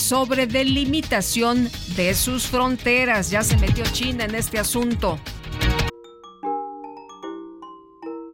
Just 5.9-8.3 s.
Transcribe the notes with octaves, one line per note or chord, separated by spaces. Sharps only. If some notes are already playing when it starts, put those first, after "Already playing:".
Already playing: F4 A#4
E6
D6
D4 G4 A#4
A5
A#5
D6
E4 G4 C5 D6
C6
E4 A#4 A#5